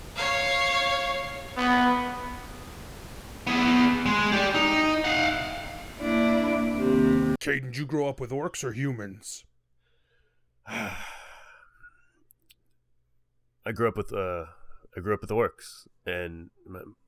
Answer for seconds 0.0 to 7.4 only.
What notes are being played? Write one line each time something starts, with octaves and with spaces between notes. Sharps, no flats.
C#5 F5
B3
B3 G#4
G#3
G4 D5
D#4
F5 F#5
A#3 D4 E4
D#2 C3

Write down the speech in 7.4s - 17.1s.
Caden, did you grow up with orcs or humans? I grew up with uh I grew up with orcs, and my